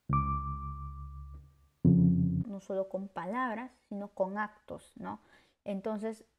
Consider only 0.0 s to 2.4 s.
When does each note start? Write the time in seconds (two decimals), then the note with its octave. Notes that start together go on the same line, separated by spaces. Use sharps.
0.09 C#2 D6
1.85 F2 C#3